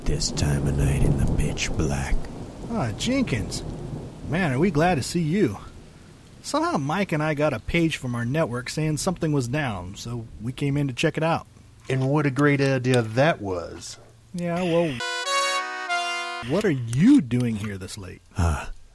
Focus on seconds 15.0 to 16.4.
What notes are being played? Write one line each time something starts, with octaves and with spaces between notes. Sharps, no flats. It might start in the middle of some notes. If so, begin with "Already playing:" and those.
Already playing: F4 B4
B3 D#4 F#4 C#5
B3 F4 F5